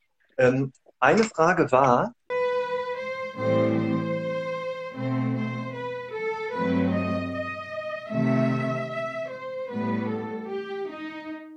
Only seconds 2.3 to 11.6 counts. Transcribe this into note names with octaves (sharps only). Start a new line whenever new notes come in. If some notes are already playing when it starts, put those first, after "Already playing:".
Already playing: B4
C5
A2 E3 G3 C4 C5
C5
B2 A3 C4 C5
C5
B4
A4
G2 F#3 A3 C4 B4
D#5
D#5
C3 D#3 A3 E5
E5
C5
A2 G3 B3 B4
A4
G4
D#4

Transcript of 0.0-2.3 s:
Ähm, eine Frage war,